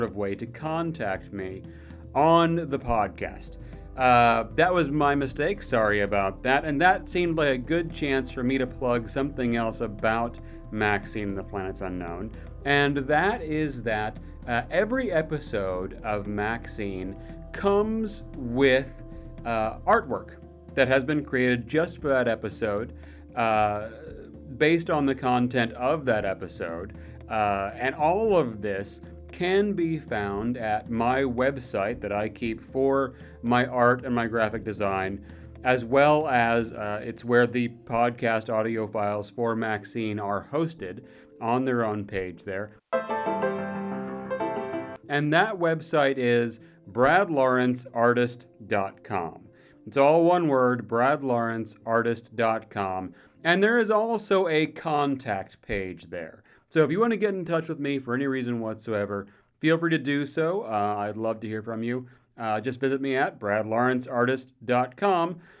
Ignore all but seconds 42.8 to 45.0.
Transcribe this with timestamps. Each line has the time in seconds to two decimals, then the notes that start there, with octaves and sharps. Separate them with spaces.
42.93 A3 C5 E5
43.09 A3 A4 D5
43.26 G2 E4 A4
43.42 G2 G4 C5
43.58 G2
43.75 G2
43.91 C3
44.08 C2
44.25 C2
44.31 C5
44.40 C3 E4 A4
44.56 A3 G4
44.73 C3 E4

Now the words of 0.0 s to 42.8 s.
of way to contact me on the podcast. Uh, that was my mistake. Sorry about that. And that seemed like a good chance for me to plug something else about Maxine the Planets Unknown. And that is that uh, every episode of Maxine comes with uh, artwork that has been created just for that episode, uh, based on the content of that episode. Uh, and all of this can be found at my website that I keep for my art and my graphic design, as well as uh, it's where the podcast audio files for Maxine are hosted on their own page there.